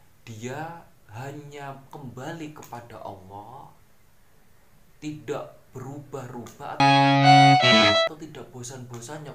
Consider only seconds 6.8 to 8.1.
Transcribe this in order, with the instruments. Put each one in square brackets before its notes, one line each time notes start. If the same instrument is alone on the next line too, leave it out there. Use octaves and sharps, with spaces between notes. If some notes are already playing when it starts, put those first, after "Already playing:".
Already playing: [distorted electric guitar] C#3 [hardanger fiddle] G#5
[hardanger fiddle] F#5
[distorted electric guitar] B2 [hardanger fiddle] E5
[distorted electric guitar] A2
G#2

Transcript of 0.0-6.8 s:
dia hanya kembali kepada Allah, tidak berubah-ubah